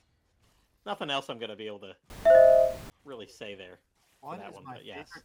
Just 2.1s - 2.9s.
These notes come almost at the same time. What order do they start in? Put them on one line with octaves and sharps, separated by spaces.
E5 C5 D#5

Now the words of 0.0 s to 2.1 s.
nothing else I'm gonna be able to